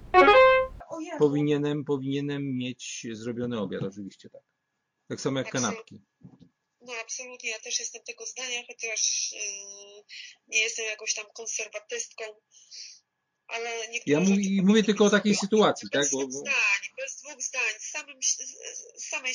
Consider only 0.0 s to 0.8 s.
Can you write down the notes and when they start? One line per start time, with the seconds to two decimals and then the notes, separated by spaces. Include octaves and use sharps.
0.14 F#4
0.21 C#4
0.27 G#4
0.34 C5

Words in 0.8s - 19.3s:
powinienem, powinienem mieć zrobiony obiad, oczywiście tak. Tak samo jak kanapki. No absolutnie, ja też jestem tego zdania, chociaż yy, nie jestem jakąś tam konserwatystką, ale niektórzy... Ja mówię, mówię tylko o takiej sytuacji, tak? Bez dwóch bo, zdań, bez dwóch zdań, samym, samej